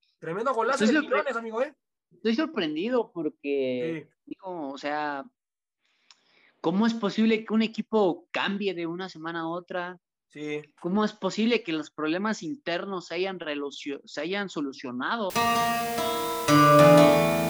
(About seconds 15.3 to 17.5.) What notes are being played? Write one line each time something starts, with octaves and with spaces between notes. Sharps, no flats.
A#3
A#3
E4
D3
E2
A3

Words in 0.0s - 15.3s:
Tremendo golazo de Quirones, amigo, ¿eh? Estoy sorprendido porque, digo, o sea, ¿cómo es posible que un equipo cambie de una semana a otra? Sí. ¿Cómo es posible que los problemas internos se hayan, se hayan solucionado?